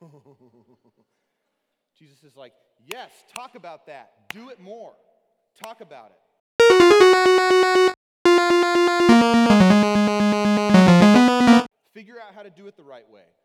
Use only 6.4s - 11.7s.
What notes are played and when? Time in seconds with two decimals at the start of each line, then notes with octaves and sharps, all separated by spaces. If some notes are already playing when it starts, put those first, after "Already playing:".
6.60 A#4
6.70 F#4
6.80 F4
6.91 G#4
7.01 F#4
8.25 F4
9.09 A#3
9.50 G#3
9.60 F#3
9.70 G#3
10.74 F#3
10.88 F3
11.02 G#3
11.16 B3
11.47 A#3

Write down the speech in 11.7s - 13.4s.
Figure out how to do it the right way.